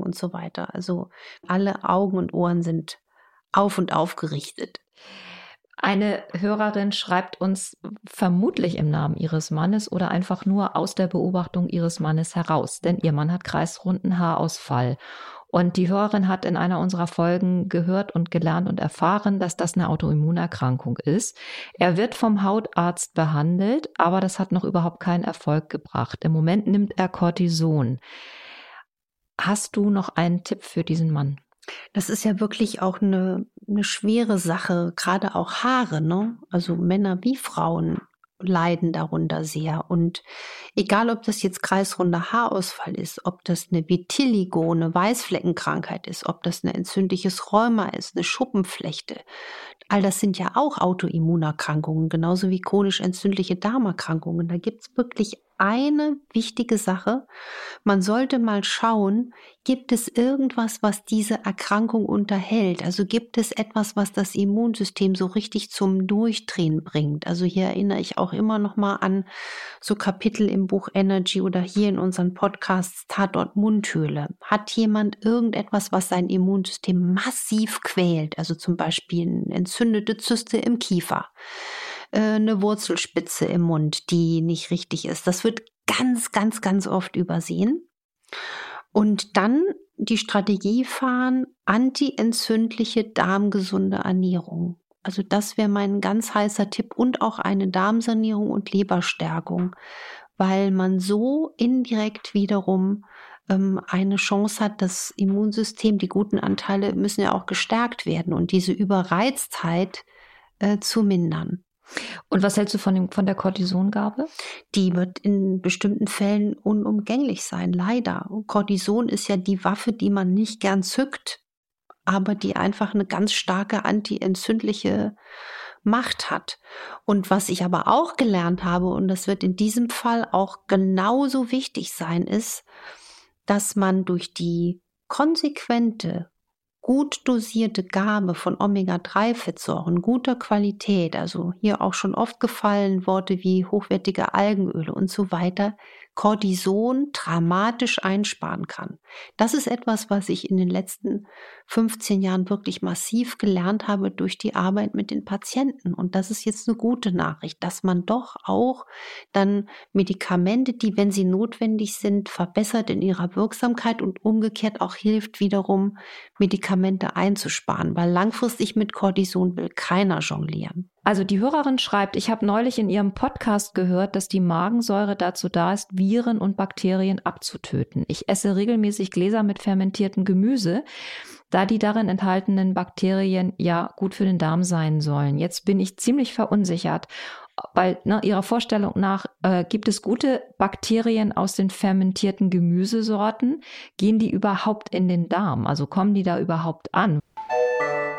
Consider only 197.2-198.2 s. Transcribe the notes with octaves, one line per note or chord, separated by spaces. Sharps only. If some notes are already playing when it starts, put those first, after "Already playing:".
A5
B4 D#5 F#5 A5
D3 D6 B6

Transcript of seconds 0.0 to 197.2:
und so weiter. Also alle Augen und Ohren sind auf und aufgerichtet. Eine Hörerin schreibt uns vermutlich im Namen ihres Mannes oder einfach nur aus der Beobachtung ihres Mannes heraus, denn ihr Mann hat kreisrunden Haarausfall und die Hörerin hat in einer unserer Folgen gehört und gelernt und erfahren, dass das eine Autoimmunerkrankung ist. Er wird vom Hautarzt behandelt, aber das hat noch überhaupt keinen Erfolg gebracht. Im Moment nimmt er Cortison. Hast du noch einen Tipp für diesen Mann? Das ist ja wirklich auch eine, eine schwere Sache, gerade auch Haare, ne? Also Männer wie Frauen leiden darunter sehr. Und egal, ob das jetzt kreisrunder Haarausfall ist, ob das eine Vitiligo, eine Weißfleckenkrankheit ist, ob das ein entzündliches Rheuma ist, eine Schuppenflechte, all das sind ja auch Autoimmunerkrankungen, genauso wie chronisch entzündliche Darmerkrankungen. Da gibt's wirklich eine wichtige Sache. Man sollte mal schauen, gibt es irgendwas, was diese Erkrankung unterhält? Also gibt es etwas, was das Immunsystem so richtig zum Durchdrehen bringt? Also hier erinnere ich auch immer noch mal an so Kapitel im Buch Energy oder hier in unseren Podcasts Tatort Mundhöhle. Hat jemand irgendetwas, was sein Immunsystem massiv quält? Also zum Beispiel eine entzündete Zyste im Kiefer äh, eine Wurzelspitze im Mund, die nicht richtig ist. Das wird ganz, ganz, ganz oft übersehen. Und dann die Strategie fahren, antientzündliche, darmgesunde Ernährung. Also das wäre mein ganz heißer Tipp und auch eine Darmsanierung und Leberstärkung, weil man so indirekt wiederum ähm, eine Chance hat, das Immunsystem, die guten Anteile müssen ja auch gestärkt werden und diese Überreiztheit äh, zu mindern. Und was hältst du von, dem, von der Cortisongabe? Die wird in bestimmten Fällen unumgänglich sein, leider. Cortison ist ja die Waffe, die man nicht gern zückt, aber die einfach eine ganz starke antientzündliche Macht hat. Und was ich aber auch gelernt habe, und das wird in diesem Fall auch genauso wichtig sein, ist, dass man durch die konsequente gut dosierte Gabe von Omega-3-Fettsäuren guter Qualität, also hier auch schon oft gefallen Worte wie hochwertige Algenöle und so weiter, Cortison dramatisch einsparen kann. Das ist etwas, was ich in den letzten 15 Jahren wirklich massiv gelernt habe durch die Arbeit mit den Patienten. Und das ist jetzt eine gute Nachricht, dass man doch auch dann Medikamente, die, wenn sie notwendig sind, verbessert in ihrer Wirksamkeit und umgekehrt auch hilft, wiederum Medikamente einzusparen, weil langfristig mit Cortison will keiner jonglieren. Also die Hörerin schreibt, ich habe neulich in ihrem Podcast gehört, dass die Magensäure dazu da ist, Viren und Bakterien abzutöten. Ich esse regelmäßig Gläser mit fermentiertem Gemüse, da die darin enthaltenen Bakterien ja gut für den Darm sein sollen. Jetzt bin ich ziemlich verunsichert, weil ne, ihrer Vorstellung nach äh, gibt es gute Bakterien aus den fermentierten Gemüsesorten. Gehen die überhaupt in den Darm? Also kommen die da überhaupt an?